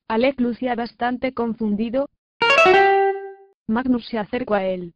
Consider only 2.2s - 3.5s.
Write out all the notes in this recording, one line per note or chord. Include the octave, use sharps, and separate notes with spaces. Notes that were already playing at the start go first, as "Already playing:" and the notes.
A#4
C#5
E5
F#4
G4